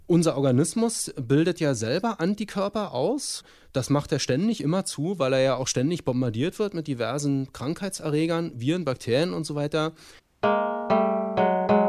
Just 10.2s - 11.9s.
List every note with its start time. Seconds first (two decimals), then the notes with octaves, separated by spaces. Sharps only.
10.43 G#3 A#3
10.90 G3 A3
11.37 F#3 G#3
11.69 F#3 G#3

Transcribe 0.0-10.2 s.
Unser Organismus bildet ja selber Antikörper aus. Das macht er ständig immer zu, weil er ja auch ständig bombardiert wird mit diversen Krankheitserregern, Viren, Bakterien und so weiter.